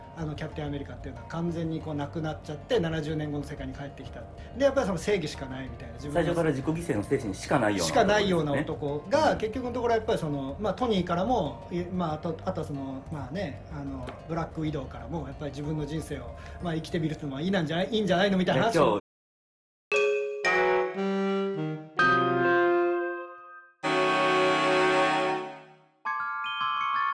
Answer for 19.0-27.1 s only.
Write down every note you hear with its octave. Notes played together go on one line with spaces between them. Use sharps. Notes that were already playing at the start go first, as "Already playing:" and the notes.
G#4 C#5 D#7
E3 F#3 A#6 D7
G3
D#3
C3 F3 F#3 F4 D#6 G6
C5
D#3 F#3 A3 C#4 F#4
A5 C6 D6 G#6 C#7
F6
D#7 G7
C6 D6 E6 G#6
C#6 C#7
C#6 F6 G#6 A6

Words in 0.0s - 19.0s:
あのキャプテンアメリカっていうのは。完全にこうなくなっちゃって70年後の世界に帰ってきた。でやっぱりその正義しかないみたいな。自分の最初から自己犠牲の精神しかないようなしかないような男男が結局のところやっぱりその、まあ、トニーからも、いまあ、あとあとはその、まあね、あのブラックウィドウからもやっぱり自分の人生を、まあ、生きてみるっていうのはいいなんじゃないいいんじゃないのみたいな話を。